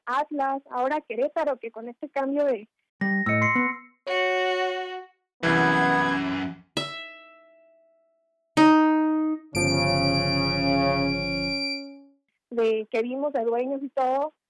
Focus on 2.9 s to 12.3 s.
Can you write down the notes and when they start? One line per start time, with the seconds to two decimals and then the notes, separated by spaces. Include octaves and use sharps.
3.01 G3 A#6
3.26 A2 D#5 E6 C#7
3.41 C6 C7 C#7
3.55 B3
4.07 F#4 C#5 C#7
5.43 C2 F#2 E3 B3 G#6
6.77 E5
8.57 D#4
9.55 G1 C#3 F3 C#4 D7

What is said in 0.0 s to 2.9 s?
Atlas, ahora Querétaro, que con este cambio de,